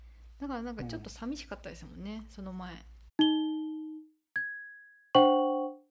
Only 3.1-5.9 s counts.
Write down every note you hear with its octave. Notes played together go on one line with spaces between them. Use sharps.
D#4 G7
G#6
D4 C5 F#5 G5 C#6 F#7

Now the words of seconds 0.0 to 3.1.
だからなんかちょっと寂しかったですもんね、うん、その前。